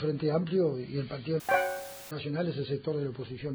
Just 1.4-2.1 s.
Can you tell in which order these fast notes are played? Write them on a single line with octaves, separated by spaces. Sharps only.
G5 C#5 F#5